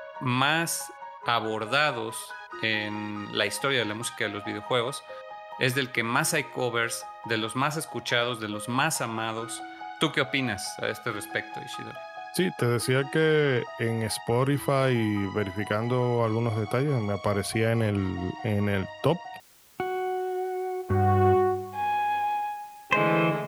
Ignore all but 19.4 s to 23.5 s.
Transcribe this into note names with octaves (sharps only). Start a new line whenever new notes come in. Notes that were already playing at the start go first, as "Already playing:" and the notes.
F#4
G2 F#4
G#5
D3 E3 G#3 A3 C5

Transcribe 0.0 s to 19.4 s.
más abordados en la historia de la música de los videojuegos. Es del que más hay covers, de los más escuchados, de los más amados. ¿Tú qué opinas a este respecto, Ishidori? Sí, te decía que en Spotify, verificando algunos detalles, me aparecía en el, en el top